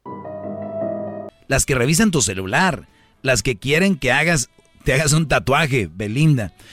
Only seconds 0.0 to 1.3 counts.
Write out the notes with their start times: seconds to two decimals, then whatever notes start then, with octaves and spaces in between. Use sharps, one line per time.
0.05 G2 D#3 G3 B5
0.24 D#5
0.43 G#2 D#3 G3 E5
0.62 E5
0.81 G#2 E3 G3 D#5
1.07 D#5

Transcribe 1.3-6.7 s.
Las que revisan tu celular. Las que quieren que hagas te hagas un tatuaje, Belinda.